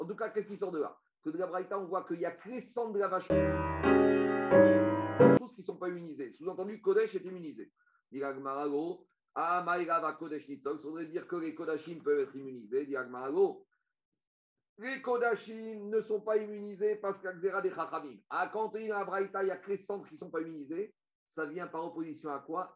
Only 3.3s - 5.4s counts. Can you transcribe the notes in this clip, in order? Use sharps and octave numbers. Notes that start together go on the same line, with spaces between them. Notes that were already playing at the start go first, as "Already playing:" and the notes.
Already playing: E2 D#3 G3 C#5
B2 G#3 C#4 G4
G#2 E3 G3 C#5
C#3 G3 A#3 C#4 E4 B4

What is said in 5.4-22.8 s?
rousse qui ne sont pas immunisées. Sous-entendu, Kodesh est immunisé. Dit Agmarago, ah, Maïgava Kodesh Nitzol, ça voudrait dire que les Kodashim peuvent être immunisés. Dit Agmarago, les Kodashim ne sont pas immunisés parce qu'Axera des Chachamim. Ah, quand dit dans la Braïta, il n'y a que les cendres qui ne sont pas immunisés, ça vient par opposition à quoi?